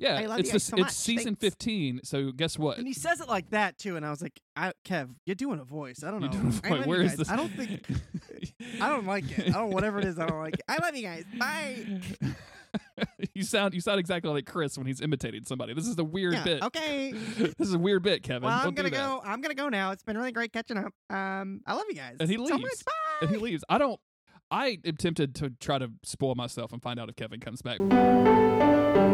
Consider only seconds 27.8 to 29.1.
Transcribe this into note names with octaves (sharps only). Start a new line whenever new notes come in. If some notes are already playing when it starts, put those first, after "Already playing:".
Already playing: G3
B3
A4
D4
G3